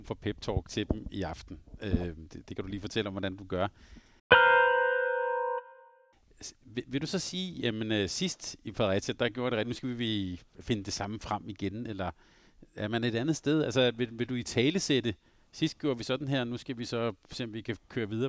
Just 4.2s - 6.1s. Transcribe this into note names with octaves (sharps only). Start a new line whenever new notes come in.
B4 C5 A#5 F6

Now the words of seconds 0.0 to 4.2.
for pep-talk til dem i aften. Øh, det, det kan du lige fortælle om, hvordan du gør.